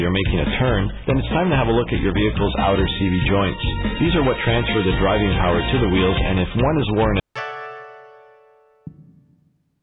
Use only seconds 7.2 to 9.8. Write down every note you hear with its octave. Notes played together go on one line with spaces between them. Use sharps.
A4 C#5 D5 E5 F#5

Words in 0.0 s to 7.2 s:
you're making a turn, then it's time to have a look at your vehicle's outer CV joints. These are what transfer the driving power to the wheels, and if one is worn